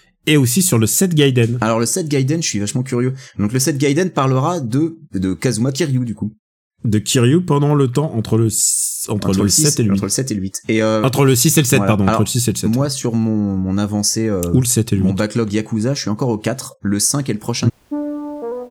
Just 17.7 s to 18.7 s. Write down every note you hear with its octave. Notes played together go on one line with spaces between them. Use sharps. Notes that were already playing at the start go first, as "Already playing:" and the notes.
D4
A#3
B3